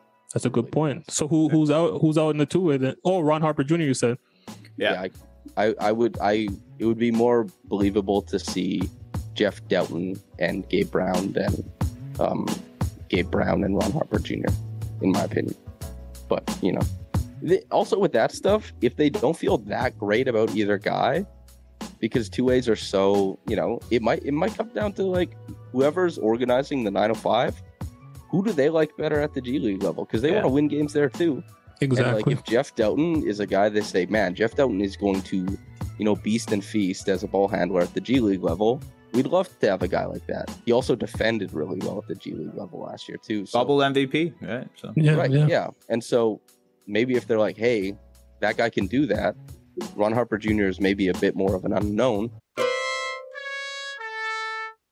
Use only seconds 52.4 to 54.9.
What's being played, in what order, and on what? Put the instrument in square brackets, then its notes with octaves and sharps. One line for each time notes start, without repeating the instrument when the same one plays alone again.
[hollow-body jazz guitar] B4 C5 D5 [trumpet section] E5 C6
[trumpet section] C#5
A4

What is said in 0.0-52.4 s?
That's a good point. So who who's out who's out in the two way then? Oh, Ron Harper Jr. You said. Yeah. I, I, I would I it would be more believable to see Jeff Dowtin and Gabe Brown than um, Gabe Brown and Ron Harper Jr. in my opinion. But you know, the, also with that stuff, if they don't feel that great about either guy, because two ways are so you know, it might it might come down to like whoever's organizing the 905. Who do they like better at the G League level? Because they Yeah. want to win games there too. And Exactly. like if Jeff Dowtin is a guy they say, man, Jeff Dowtin is going to, you know, beast and feast as a ball handler at the G League level. We'd love to have a guy like that. He also defended really well at the G League level last year too. So, bubble MVP, right? So yeah, right, yeah. yeah. And so maybe if they're like, hey, that guy can do that, Ron Harper Jr. is maybe a bit more of an unknown.